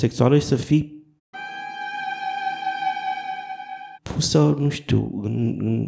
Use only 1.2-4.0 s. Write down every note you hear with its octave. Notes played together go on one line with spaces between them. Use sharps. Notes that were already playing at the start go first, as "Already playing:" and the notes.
G5 G#5